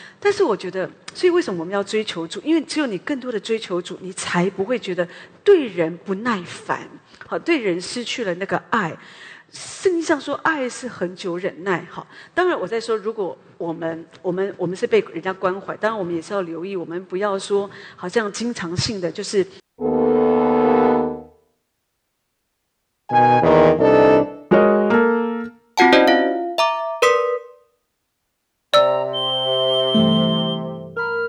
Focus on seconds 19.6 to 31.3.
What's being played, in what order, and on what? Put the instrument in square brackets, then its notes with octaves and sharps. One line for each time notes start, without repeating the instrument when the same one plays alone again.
[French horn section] D#2 B3 A4
[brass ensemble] B2 D#3 G#5
E2 A#2 D#3
C2 E3 D4 D#4 A4
[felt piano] G#3 F#4 A#4 C#5 D#5
A#3 A4
[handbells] C4 F4 F#4 F#5 A5
C#4 E4 F#4 C5 D5 D#5
F4 F5
E5 A#5 D6
A#4 B4 D5 C6 D#6 B6
[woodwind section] C3 [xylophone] D5 E6 [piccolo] A#5
[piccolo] G7
[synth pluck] G2 E3 A3
[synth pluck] A#4 B5 [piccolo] F6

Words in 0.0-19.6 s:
但是我觉得，所以为什么我们要追求主？因为只有你你更多的追求主，你才不会觉得对人不耐烦，好，对人失去了那个爱。圣经上说，爱是恒久忍耐。好，当然我在说，如果我们我们我们是被人家关怀，当然我们也是要留意，我们不要说好像经常性的就是